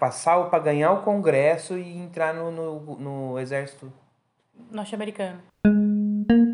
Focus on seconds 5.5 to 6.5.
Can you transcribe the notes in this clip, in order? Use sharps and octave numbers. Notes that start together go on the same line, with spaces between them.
G#3
A#3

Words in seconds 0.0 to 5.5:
passar, para ganhar o Congresso e entrar no, no, no exército norte-americano.